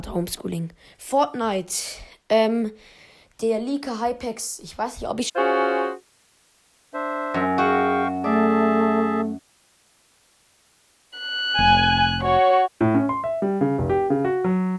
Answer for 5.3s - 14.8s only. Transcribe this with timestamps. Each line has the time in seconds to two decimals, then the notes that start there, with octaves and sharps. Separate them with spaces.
5.36 C#4 F4 F#4 G#4 C5
6.94 D4 C5 E5
7.34 F#2
7.58 F#4 G#4 F5 G5 C#6
8.24 A3 G#4 D5 E5 A5
11.19 F#6
11.59 F1 G#5
12.23 F#4 C#5
12.81 A2
12.95 C#4
13.09 C6
13.24 E5
13.42 G3
13.61 C#3
13.78 F1
13.90 G4
14.10 C#3
14.25 F#4
14.44 F#3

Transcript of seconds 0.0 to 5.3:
hat Homeschooling. Fortnite, ähm, der Leaker Hypex, ich weiß nicht, ob ich